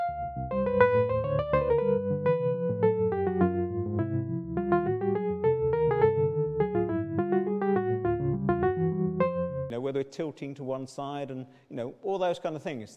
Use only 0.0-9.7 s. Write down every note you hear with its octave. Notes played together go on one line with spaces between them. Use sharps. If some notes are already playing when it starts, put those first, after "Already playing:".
Already playing: F5
D2
C2
C2
G3 C5
F#2 B4
A2 B4
A2
D#2 C5
D3 C#5
D2 D5
D2 C5
B4
D3 A#4
G3 B4
G2
D3
E3 B4
C3
F3
A2
F#3 A4
F#2
F#2 G4
F#3 F#4
F#2 F4
F#2
G#2
G#2
C3 E4
C3
F3
D2
G3 F4
D#3 F4
A2 F#4
G3 G4
F#3 G#4
F2
C3 A4
D2
D#3 A#4
C3 G#4
G2 A4
D3
D#3
D2
F#3 G#4
A2 F4
G2 E4
D3
G3 F4
G3 F#4
G3 G#4
G3 G4
A2 F#4
A2
D2 F4
C#3
G3
E2 F4
G2 F#4
E3
G3
F2
F3 C5
F2
C#3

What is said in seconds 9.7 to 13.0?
know, whether we're tilting to one side, and, you know, all those kind of things.